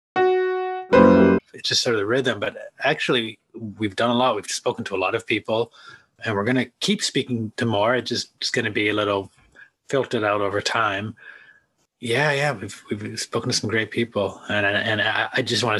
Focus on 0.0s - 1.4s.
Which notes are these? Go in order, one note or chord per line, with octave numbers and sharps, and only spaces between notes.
F#4
F#2 G3 A#3 E4 B4 C5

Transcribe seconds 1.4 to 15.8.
it's just sort of the rhythm. But actually, we've done a lot. We've spoken to a lot of people, and we're going to keep speaking to more. It's just it's going to be a little filtered out over time. Yeah, yeah, we've we've spoken to some great people, and and I, just want to